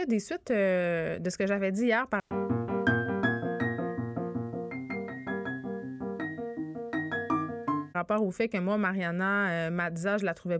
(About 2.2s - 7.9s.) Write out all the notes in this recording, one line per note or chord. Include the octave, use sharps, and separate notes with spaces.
G3 A#3
A#2
G3 A#3
A#2 G6
G3 A#3
A#2 G#6
F3 A#3
A#2 A#6
F3 A#3
A#2
F3 A#3
A#2
F3 A#3
C3 C7
G3 A#3 C7
C3 A#6
G3 A#3 G#6
C3 G#6
G3 A#3
C3
G3 A#3
D#3 A#6
A#3
D#3
A#3
D#3 A#6
A#3 G#6
D#3 D6
A#3
D3 C6